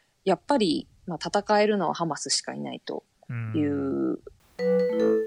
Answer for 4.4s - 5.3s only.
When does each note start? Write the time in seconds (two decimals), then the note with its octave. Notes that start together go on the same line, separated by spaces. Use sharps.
4.59 F#3 B4
4.80 B4
4.89 A3 E4
5.00 A4